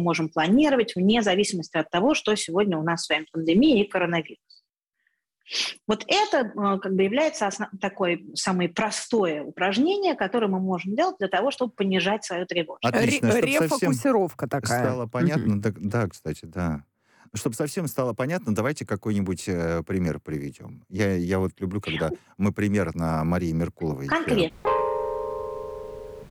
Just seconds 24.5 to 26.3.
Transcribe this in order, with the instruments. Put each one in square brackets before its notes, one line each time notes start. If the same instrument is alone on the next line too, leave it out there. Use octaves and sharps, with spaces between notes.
[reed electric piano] G#4 A4 C5 D5 A#5 C6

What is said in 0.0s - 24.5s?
можем планировать вне зависимости от того, что сегодня у нас с вами пандемия и коронавирус. Вот это э, как бы является основ... такое самое простое упражнение, которое мы можем делать для того, чтобы понижать свою тревожность. Отлично, Рефокусировка такая. Стало понятно. Mm-hmm. Да, да, кстати, да. Чтобы совсем стало понятно, давайте какой-нибудь э, пример приведем. Я, я вот люблю, когда мы пример на Марии Меркуловой Конкретно.